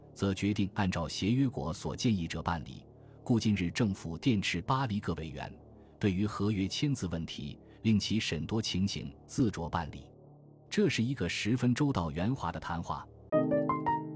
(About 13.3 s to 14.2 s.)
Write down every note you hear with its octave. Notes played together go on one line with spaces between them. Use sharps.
C3 D#3 A3 D#5
D5
C6
A#5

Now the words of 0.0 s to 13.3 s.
则决定按照协约国所建议者办理。故今日政府电斥巴黎各委员，对于合约签字问题，令其审多情形自酌办理。这是一个十分周到圆滑的谈话，